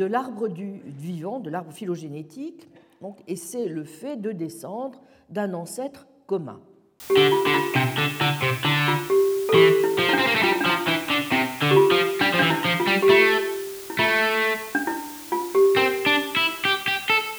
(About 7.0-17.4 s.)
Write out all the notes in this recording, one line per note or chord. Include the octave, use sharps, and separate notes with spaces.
G4
D3
F4
D3
F4
C3 D4
D3
D3 E4
C3
D3 E4
F4
G4
A4
E3 G4
E4
F3
E4
D4
C4
A#3
A3
G3 F4
E4
D4
F3
E4
E3 D4
D3
C3 E4
D3
G4
F4
F3
G3 D4
F3
D4
E3
E4
F3
F4
G3
G4
A3 F4
E4
A3 F4
D4
E4
F4
G4
C4 A#4
D4
E4
G4
G4
A4